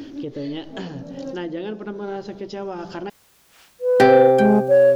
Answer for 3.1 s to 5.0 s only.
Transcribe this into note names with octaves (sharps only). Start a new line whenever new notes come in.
B4
C3 G4
G#3 G5
C#5